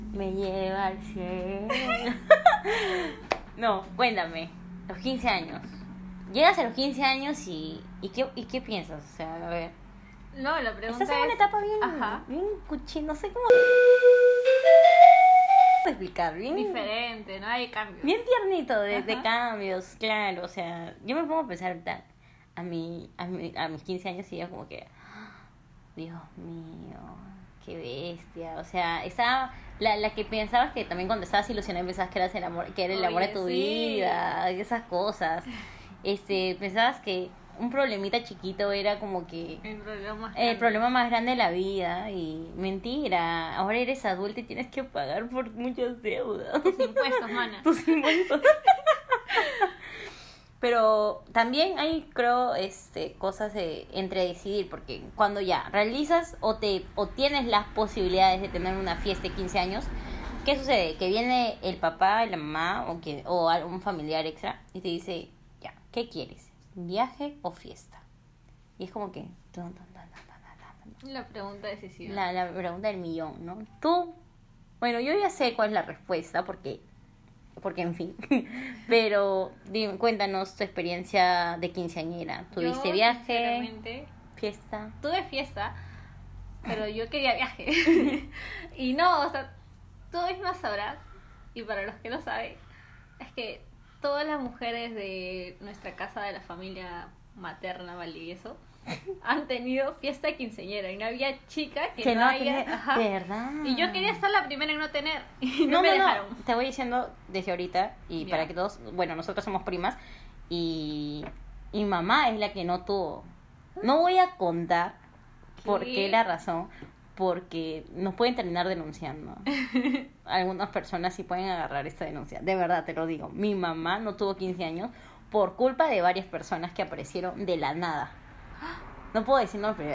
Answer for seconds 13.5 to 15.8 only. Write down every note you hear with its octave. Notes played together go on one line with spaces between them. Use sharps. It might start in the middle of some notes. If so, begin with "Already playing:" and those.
Already playing: B4
C5
E5
F5
F#5
G5
F#5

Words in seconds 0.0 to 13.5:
Me lleva al cielo. no, cuéntame, los 15 años. Llegas a los 15 años y, y, ¿qué, y qué piensas? O sea, a ver. No, la pregunta Estás en una etapa bien, Ajá. bien cuchi, no sé cómo